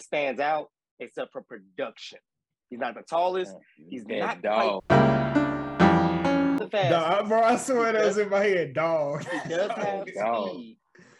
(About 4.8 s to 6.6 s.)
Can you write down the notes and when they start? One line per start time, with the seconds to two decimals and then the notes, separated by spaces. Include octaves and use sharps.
4.90 C#2 C#3 G3 A#3 E4
5.35 D4
5.80 F2 E3 G3
6.24 C#4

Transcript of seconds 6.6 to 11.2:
quite the fastest. Dog, bro, I swear that's in my head. Dog. He does have speed.